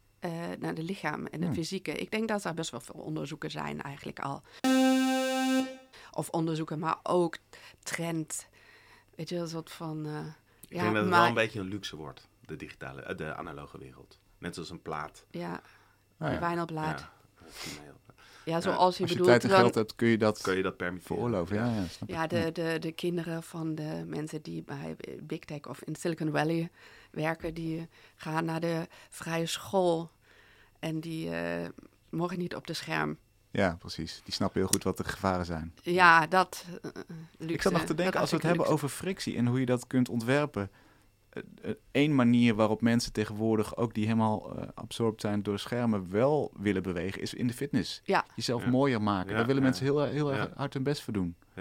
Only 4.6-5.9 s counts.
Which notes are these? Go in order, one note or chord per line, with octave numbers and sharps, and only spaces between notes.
C4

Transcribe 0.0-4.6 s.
uh, naar de lichaam en het Hmm. fysieke. Ik denk dat er best wel veel onderzoeken zijn eigenlijk al.